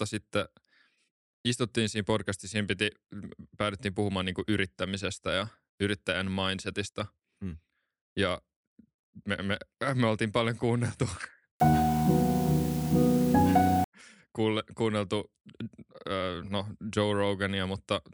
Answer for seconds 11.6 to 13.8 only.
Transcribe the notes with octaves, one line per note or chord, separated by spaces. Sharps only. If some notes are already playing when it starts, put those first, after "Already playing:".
D#2 F#5
D#3 F#3 B3
D#2
D#3 F#3 B3
F#2 G#5
F#5